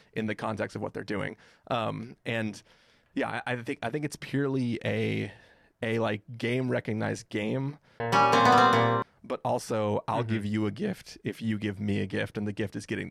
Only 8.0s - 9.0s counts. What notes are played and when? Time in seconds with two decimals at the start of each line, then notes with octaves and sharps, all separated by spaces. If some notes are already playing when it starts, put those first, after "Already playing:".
Already playing: A#2
8.12 G3 C#4
8.32 A#2 C4
8.45 B3
8.52 G3
8.58 C4
8.73 A#2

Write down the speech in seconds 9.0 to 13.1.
but also I'll Mm-hmm. give you a gift if you give me a gift, and the gift is getting